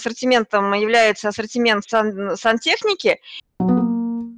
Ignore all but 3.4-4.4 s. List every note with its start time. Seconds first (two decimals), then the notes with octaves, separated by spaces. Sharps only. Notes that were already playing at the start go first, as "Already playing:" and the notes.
3.60 F#3
3.68 B3
3.77 A#3